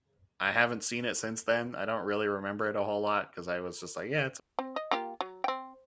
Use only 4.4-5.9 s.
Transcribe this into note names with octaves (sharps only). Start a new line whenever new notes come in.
C4
D#5
A#3 F4 G4
F#3
C4 G5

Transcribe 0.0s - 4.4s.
I haven't seen it since then. I don't really remember it a whole lot because I was just like, "Yeah, it's